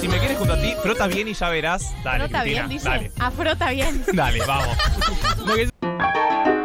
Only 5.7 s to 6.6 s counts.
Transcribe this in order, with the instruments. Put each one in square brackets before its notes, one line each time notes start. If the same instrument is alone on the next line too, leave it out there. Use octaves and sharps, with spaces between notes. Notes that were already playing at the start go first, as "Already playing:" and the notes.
[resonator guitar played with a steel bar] E3 [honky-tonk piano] F3
[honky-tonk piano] G5 C#6 G#6
[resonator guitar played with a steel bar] D#4 A4 A#4
G#3 D4 E4
[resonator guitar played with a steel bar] C4 [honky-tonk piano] D#4 F#4 G#4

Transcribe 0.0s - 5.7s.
si me quieres junto a ti, frota bien y ya verás. Dale, Frota Cristina, bien, dice. dale. Afrota bien. Dale, vamos. No que es